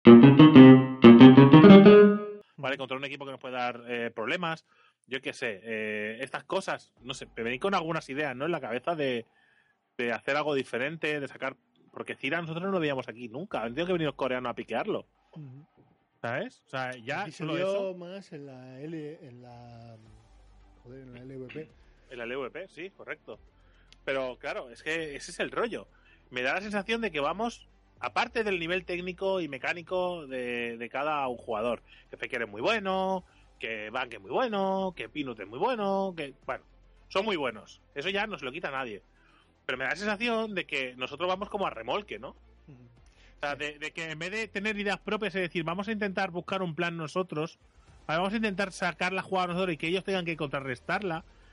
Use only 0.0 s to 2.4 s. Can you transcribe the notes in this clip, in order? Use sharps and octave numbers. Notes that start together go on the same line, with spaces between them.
A#2
C#3
D#3
C3
A#2
C3
C#3
D#3
G#3
G3
G#3